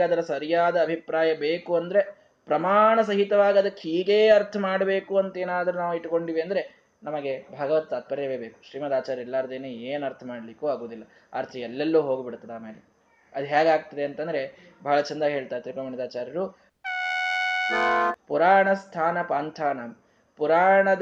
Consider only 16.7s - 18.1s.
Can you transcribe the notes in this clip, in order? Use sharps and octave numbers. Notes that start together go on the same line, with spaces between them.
F#5
A3 B3 F4